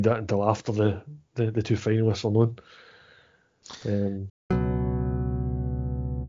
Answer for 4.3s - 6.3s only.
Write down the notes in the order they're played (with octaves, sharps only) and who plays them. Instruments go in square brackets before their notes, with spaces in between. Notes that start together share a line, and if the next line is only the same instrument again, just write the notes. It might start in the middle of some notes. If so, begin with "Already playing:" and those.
[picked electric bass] C#2 B2 F#3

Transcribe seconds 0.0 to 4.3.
that until after the, the, the two finalists are known. Um,